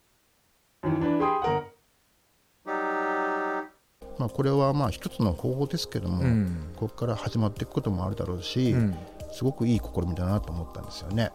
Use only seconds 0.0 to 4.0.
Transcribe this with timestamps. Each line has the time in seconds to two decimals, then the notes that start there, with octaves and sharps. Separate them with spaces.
0.83 F#2 D#3 E3
1.00 E3 D4 B4 D5
1.19 G4 G#4 G5 B5 C6 D#6
1.42 G1 A#4 F#5
2.66 F#3 G3 D#4 G4